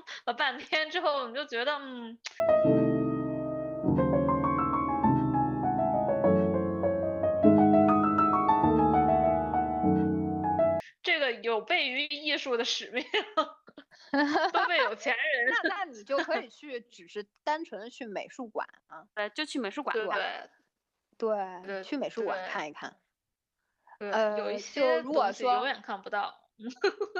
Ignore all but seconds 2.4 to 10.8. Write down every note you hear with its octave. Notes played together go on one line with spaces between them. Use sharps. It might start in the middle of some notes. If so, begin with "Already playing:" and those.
Already playing: E5
D#5
C2 C3 D#3 A3
D#2 C#3 F#3
C5
C#5
C6
C#6
E6
C#6
G#5
C#2 C3 D#3 A5
G#5
F#5
E5
D#5
C#5
F#2 E3 A3 C#5
C5
C#5
D#5
D#5
G#2 D#3 G#3 E5
F#5
E5
D#6
E6
E6
C#6
A5
D#2 D#3 A3 A5
G#5
F#5
E5
E5
F#5
F#2 D#3 A3
G#5
E5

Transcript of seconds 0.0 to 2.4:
了半天之后，你就觉得，嗯，